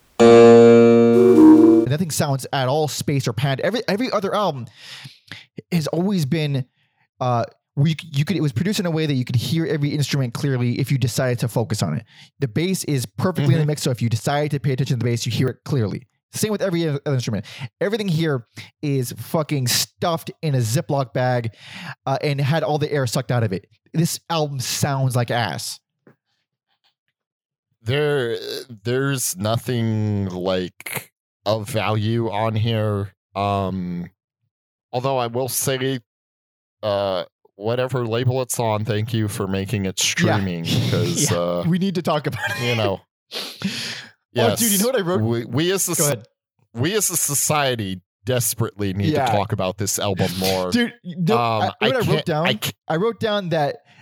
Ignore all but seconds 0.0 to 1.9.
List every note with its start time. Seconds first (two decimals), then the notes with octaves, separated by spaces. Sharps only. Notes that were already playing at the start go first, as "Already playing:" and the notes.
0.20 A#2
1.15 F#4
1.35 D#4
1.56 E4